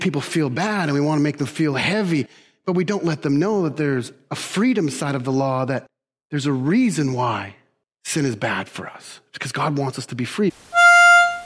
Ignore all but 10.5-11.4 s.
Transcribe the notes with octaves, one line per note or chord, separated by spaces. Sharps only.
F5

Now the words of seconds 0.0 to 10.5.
people feel bad, and we want to make them feel heavy, but we don't let them know that there's a freedom side of the law, that there's a reason why sin is bad for us. Because God wants us to be free,